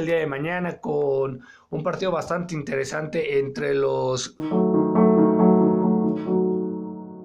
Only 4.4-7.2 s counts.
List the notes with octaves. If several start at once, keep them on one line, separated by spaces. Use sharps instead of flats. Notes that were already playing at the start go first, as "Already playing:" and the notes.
Already playing: D#3
F#3 A3
D#3
F#3 A3
D#3
F#3 A3
D#3
F#3 A3
D#3
F#3 A3 D#4 F#4